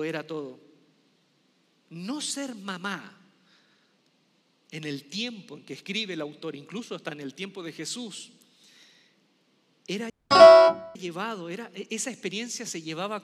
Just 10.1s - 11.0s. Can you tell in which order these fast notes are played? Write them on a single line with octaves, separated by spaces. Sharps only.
C#4 F#4 E4